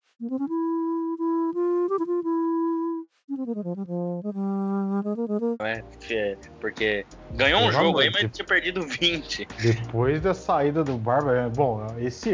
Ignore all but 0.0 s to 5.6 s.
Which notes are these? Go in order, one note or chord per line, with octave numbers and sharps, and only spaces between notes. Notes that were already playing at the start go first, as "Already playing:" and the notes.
A#3
C4
C#4
E4
E4
F4
G4
E4
F4
E4
C#4
C4
A#3
G#3
F3
G3
F3
G#3
G3
G#3
A#3
G#3
A#3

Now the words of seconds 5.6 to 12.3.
né? Porque ganhou um jogo aí, mas tinha perdido 20. Depois da saída do Barba, é, bom, esse